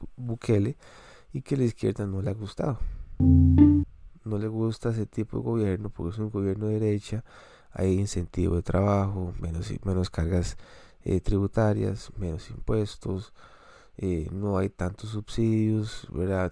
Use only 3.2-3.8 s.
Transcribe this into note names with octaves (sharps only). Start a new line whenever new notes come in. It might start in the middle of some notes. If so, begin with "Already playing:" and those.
Already playing: F2 D3 C4
D4